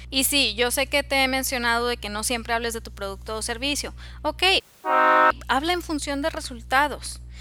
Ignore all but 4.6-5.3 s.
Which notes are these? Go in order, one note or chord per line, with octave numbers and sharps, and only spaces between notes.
C4 D#4 F#4